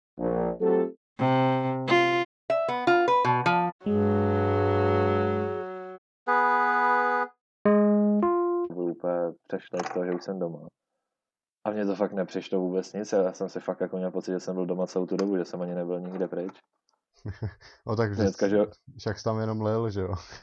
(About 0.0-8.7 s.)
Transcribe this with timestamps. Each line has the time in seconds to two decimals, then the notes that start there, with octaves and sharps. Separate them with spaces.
0.18 A#1
0.60 F#3 A3 C4 F4 G4 A4
1.19 C3
1.87 F4
2.50 E5
2.68 B3
2.87 F4
3.08 B4
3.25 B2
3.46 F3
3.86 G2 F#3 G#3 G#4
6.27 B3 G#4 B4
7.65 G#3
8.23 F4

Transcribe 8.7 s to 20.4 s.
budu úplně přešlej z toho, že už jsem doma. A mně to fakt nepřišlo vůbec nic, já jsem si fakt jako měl pocit, že jsem byl doma celou tu dobu, že jsem ani nebyl nikde pryč. no tak hnedka, že... však jsi tam jenom lil, že jo?